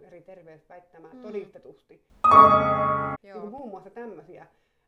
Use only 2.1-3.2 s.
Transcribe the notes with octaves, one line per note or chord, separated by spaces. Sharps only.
D#6
F2 C#3 G#3 C#4 C#6